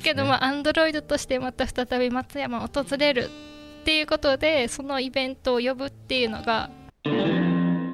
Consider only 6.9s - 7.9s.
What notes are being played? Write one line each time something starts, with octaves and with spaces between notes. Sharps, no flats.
D3
A#2
G3
E3
F2